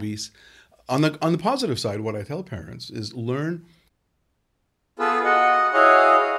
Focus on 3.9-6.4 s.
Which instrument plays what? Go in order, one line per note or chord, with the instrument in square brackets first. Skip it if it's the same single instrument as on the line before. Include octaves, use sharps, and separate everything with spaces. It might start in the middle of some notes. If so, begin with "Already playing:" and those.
[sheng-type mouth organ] B3 F4 G#4 A4 B4
F#4 D#5 F#5
E4 F#4 G#4 C#5 D#5 F5